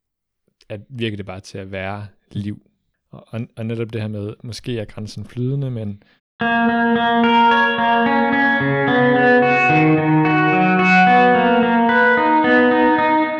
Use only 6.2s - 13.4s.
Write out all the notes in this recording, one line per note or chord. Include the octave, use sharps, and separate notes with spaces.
A#3
A#3
A#3
A#4
C#5
A#3
C#4
C#4
C#3
B3
B3
F#4
D#3
D#3
F#4
F#3
F#4
B3
A#3
A#3
B4
D#4
B3
D#4
D#4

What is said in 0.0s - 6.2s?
at virker det bare til at være liv. og, og netop det her med, måske er grænsen flydende, men